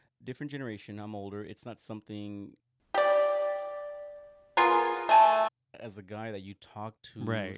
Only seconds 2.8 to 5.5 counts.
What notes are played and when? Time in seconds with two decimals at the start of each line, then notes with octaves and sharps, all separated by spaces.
2.94 G4 D5
4.57 B3 F4 G#4 A#4
5.09 A3 G#5 A5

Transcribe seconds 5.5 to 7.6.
as a guy that you talk to Right.